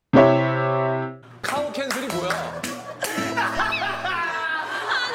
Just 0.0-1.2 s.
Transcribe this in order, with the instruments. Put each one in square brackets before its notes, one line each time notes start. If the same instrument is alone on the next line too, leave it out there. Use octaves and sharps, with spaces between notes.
[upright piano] C3 C4 E4 G4 C#5 E5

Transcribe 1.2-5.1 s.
Cow cancel이 뭐야?